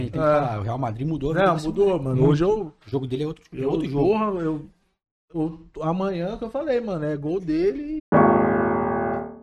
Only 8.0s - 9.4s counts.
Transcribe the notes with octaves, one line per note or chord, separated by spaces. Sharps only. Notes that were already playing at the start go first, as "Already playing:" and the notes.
D#1 G#1 F4 C#6